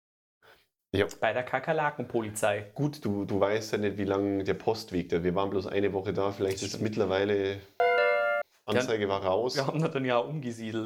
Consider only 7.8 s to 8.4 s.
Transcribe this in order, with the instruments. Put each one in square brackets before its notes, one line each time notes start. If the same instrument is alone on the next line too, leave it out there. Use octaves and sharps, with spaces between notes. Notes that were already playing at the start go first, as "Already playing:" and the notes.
Already playing: [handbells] B4 [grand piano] F5
[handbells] D5